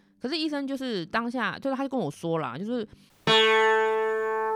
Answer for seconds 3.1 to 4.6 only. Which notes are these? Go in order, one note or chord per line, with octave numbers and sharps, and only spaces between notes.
A3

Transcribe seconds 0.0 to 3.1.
可是医生就是当下，就是他就跟我说啦，就是。